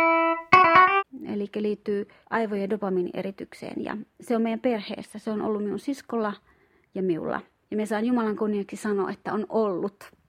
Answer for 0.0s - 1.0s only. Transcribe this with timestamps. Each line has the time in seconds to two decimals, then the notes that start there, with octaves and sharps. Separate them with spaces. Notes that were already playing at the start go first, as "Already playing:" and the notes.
Already playing: E4
0.53 F#4
0.64 E4
0.75 F#4
0.87 G4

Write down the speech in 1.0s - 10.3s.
eli liittyy aivojen dopamiinieritykseen. Ja se on meidän perheessä, se on ollut minun siskolla ja miulla. Ja me saan Jumalan kunniaksi sanoa, että on ollut,